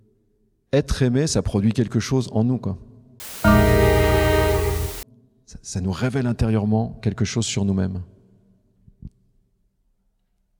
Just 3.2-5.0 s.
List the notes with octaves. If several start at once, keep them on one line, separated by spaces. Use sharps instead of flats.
E1 A#1 G#3 D#4 G4 G#4 A#4 D6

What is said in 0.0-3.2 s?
être aimé, ça produit quelque chose en nous, quoi.